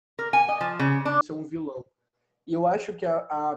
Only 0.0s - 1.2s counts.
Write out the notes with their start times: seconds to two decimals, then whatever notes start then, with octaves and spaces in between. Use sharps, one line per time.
0.19 A#4
0.33 G#5
0.49 D#5
0.61 F3
0.79 C#3
1.05 D4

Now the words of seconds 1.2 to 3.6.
ser um vilão. E eu acho que a, a,